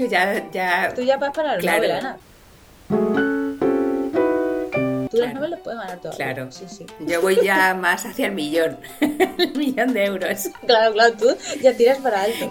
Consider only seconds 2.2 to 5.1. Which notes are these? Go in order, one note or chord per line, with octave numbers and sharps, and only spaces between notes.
F#3 G#3 A3 F#4 G#4
C#4 A4 F#6
C4 C#4 F4 G4 A4
D#4 E4 F#4 B4
C3 D5 D7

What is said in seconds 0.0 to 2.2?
Yo ya, ya, Tú ya vas para el Claro, Nobel, Ana.